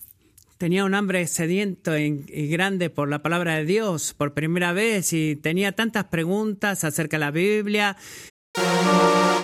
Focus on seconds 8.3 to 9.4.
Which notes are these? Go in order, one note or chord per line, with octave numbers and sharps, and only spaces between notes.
F3 F#3 A#4
D4